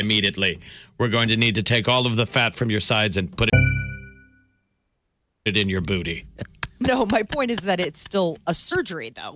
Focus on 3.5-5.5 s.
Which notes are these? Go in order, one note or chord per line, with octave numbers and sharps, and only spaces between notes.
B1 G2 C3 F#6 D7